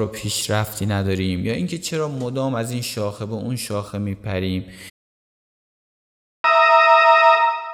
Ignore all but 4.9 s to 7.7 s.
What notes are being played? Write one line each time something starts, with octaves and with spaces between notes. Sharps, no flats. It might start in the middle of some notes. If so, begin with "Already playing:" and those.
E5 A#5 D#6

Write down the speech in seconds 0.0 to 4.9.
و پیشرفتی نداریم؟ یا اینکه چرا مدام از این شاخه به اون شاخه میپریم؟